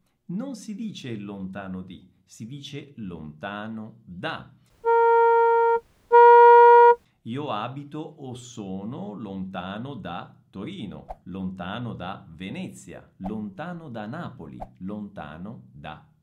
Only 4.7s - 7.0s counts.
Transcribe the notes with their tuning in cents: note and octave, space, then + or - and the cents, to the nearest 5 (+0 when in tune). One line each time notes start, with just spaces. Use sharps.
A#4 -10
A#4 +35